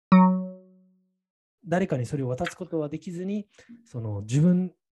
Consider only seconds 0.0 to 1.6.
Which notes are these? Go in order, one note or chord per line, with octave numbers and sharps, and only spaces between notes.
F#3